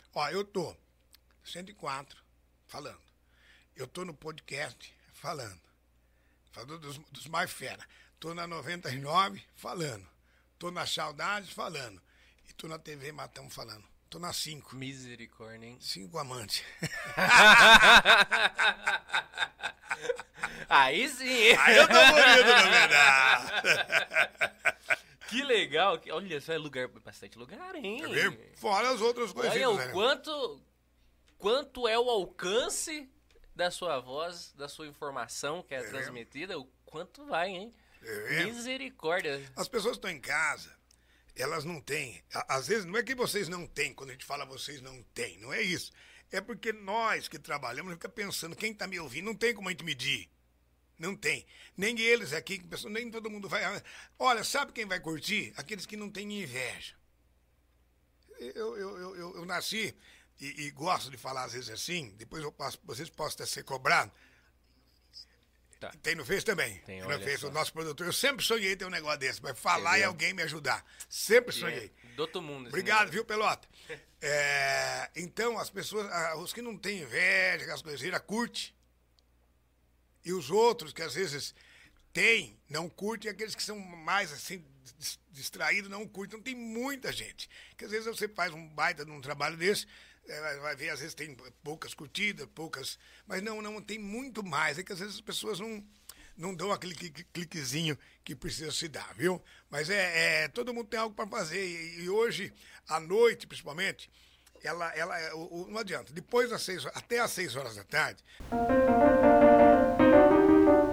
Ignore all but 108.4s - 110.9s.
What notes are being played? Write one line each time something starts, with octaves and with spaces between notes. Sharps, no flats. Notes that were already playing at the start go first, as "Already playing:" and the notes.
A#3
C4
A#3
D4
C4
A#3 D4
A#3 D4
A#3 D4
C4
C4 D#4
D4 F#4
D#4 G4
D#4 G4
D4 F#4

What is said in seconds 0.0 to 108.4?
Ó, eu tô 104 falando. Eu tô no podcast falando. Falando dos, dos mais fera. Tô na 99 falando. Tô na Saudades falando. E tô na TV Matão falando. Tô na 5. Misericórdia, hein? Cinco amantes. Aí sim! Aí eu tô bonito, na verdade. Que legal! que- Olha só, é lugar, bastante lugar, hein? Fora as outras coisas. Olha né? o quanto, quanto é o alcance da sua voz, da sua informação que é, transmitida, o quanto vai, hein? É. Misericórdia. As pessoas estão em casa, elas não têm. Às vezes não é que vocês não têm, quando a gente fala vocês não têm, não é isso. É porque nós que trabalhamos fica pensando, quem está me ouvindo, não tem como a gente medir. Não tem. Nem eles aqui, nem todo mundo vai. Olha, sabe quem vai curtir? Aqueles que não têm inveja. Eu, eu, eu, eu, eu nasci e, e gosto de falar às vezes assim, depois eu vocês possam até ser cobrados. Tá. Tem no Face também. Tem, no Face, só. o nosso produtor. Eu sempre sonhei ter um negócio desse, mas falar e Entendeu? alguém me ajudar. Sempre sonhei. É, do outro mundo. esse Obrigado, negócio. viu, Pelota? É, então, as pessoas, ah, os que não têm inveja, aquelas coisas, curte. E os outros que às vezes têm, não curtem, e aqueles que são mais assim, dis- distraídos, não curtem. Então tem muita gente. Que às vezes você faz um baita de um trabalho desse, eh, vai- ver, às vezes tem poucas curtidas, poucas. Mas não, não, tem muito mais. É que às vezes as pessoas não. Não dão aquele clique- cliquezinho que precisa se dar, viu? Mas é, é todo mundo tem algo para fazer. E, e hoje, à noite, principalmente, ela, ela, é- o- o- não adianta. Depois das seis, até às seis horas da tarde,